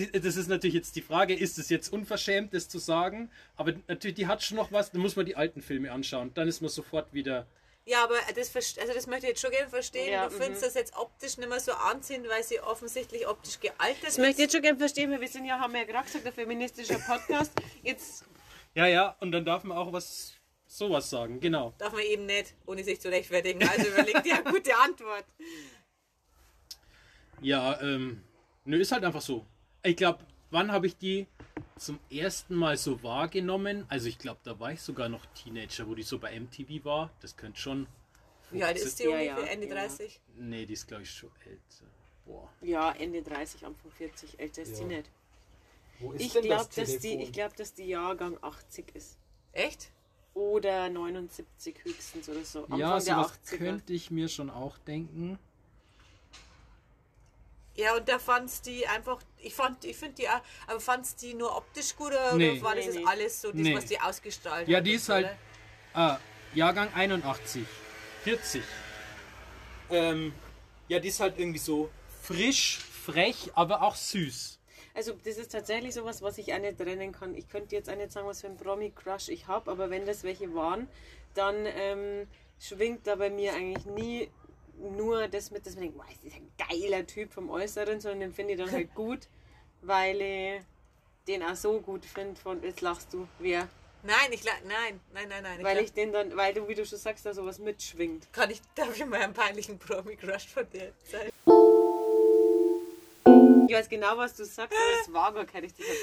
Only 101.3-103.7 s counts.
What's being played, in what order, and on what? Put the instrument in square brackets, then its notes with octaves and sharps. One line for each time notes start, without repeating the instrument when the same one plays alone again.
[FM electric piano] E4 F4 A4
B3 C4 F4 F#4 A4 F#5